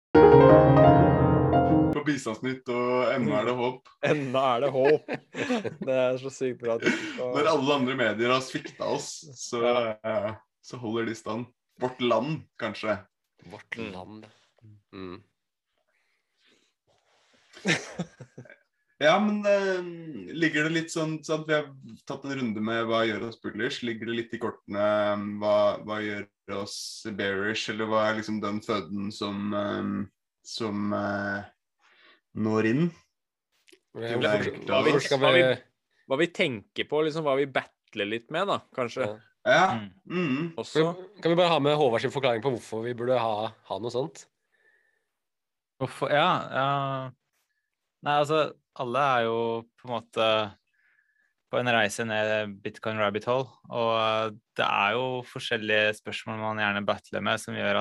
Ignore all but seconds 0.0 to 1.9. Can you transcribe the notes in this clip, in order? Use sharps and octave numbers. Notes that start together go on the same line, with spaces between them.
D#2 A#4
G#4
C#3 A#4
C5
D#2 D#5
C#3
D#5
F1 F5
D#2
F1
F1
C4 F5
D#3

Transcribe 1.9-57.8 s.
på Bistandsnytt, og ennå er det håp. Enda er det håp. Det er så sykt bra. Når alle andre medier har svikta oss, så, ja. så holder de stand. Vårt land, kanskje. Vårt land. Mm. Ja, men uh, ligger det litt sånn sant? Vi har tatt en runde med hva gjør oss bullish. Ligger det litt i kortene eh, hva, hva gjør oss bearish, eller hva er liksom den føden som, eh, som uh, når inn? Hva vi- hvorfor skal hva vi vi- Hva vi tenker på, liksom hva vi battler litt med, da, kanskje. Ja. Ja. Mm. Mm. Også. Kan vi bare ha med Håvard sin forklaring på hvorfor vi burde ha, ha noe sånt? Hvorfor Ja, ja Nei, altså, alle er jo på en måte på en reise ned bitcoin rabbit hole, og det er jo forskjellige spørsmål man gjerne battler med som gjør